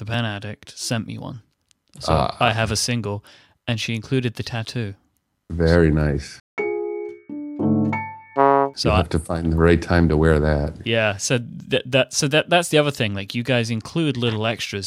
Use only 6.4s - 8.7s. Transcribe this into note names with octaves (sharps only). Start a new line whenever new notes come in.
F4 G#4 C#7
D4
G#2 D3 A3
A5 C#7
C#3